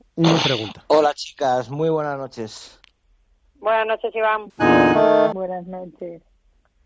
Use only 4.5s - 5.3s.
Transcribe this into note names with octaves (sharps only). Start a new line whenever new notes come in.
E2 A#2 D3 D#4 G#5 F#6
D#3 A3